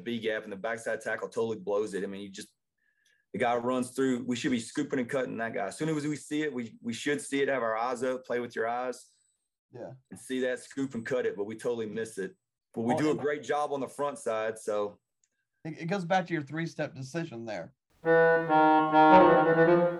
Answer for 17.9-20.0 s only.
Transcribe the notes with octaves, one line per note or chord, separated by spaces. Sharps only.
E3
D#3
D#3
F#3
F3
E3
D#3
E3
E3
F3